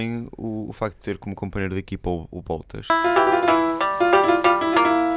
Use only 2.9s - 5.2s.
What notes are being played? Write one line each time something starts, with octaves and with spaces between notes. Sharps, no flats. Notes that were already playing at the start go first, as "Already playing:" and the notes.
Already playing: E4
F4
E3 G4
G4
F4
F4
E3 E4
G3
F4
G3 G4
E4
F4
G3 F4
E4
A#3 F4
E4